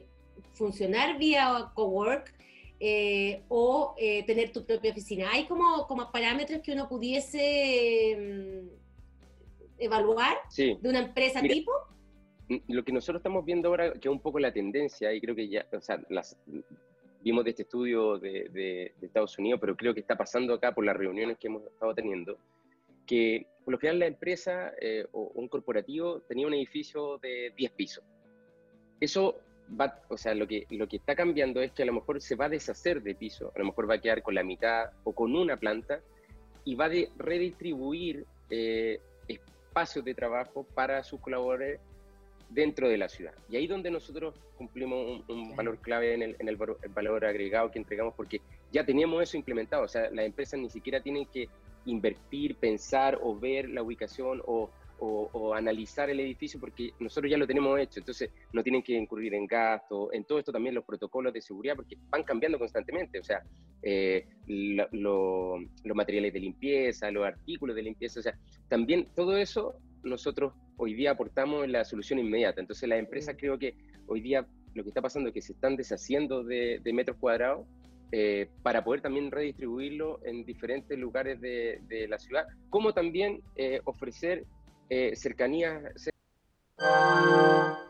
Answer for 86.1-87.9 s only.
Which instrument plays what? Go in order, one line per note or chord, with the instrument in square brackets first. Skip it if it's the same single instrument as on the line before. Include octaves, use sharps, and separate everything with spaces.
[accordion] D#3 F3 G6